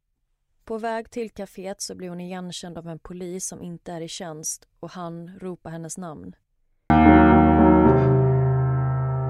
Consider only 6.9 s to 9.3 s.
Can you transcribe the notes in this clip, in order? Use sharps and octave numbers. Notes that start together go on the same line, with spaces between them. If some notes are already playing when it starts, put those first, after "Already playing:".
Already playing: D#2
D#3 F#3
D#2
D#3 F#3
C3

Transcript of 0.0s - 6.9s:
På väg till kaféet så blir hon igenkänd av en polis som inte är i tjänst och han ropar hennes namn.